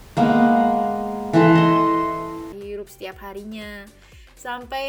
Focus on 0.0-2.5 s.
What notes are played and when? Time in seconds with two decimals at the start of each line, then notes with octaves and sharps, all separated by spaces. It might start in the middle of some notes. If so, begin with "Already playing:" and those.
0.17 G#3 A#3 B3
1.33 E3 A4 A5 C6
1.55 D#5 C6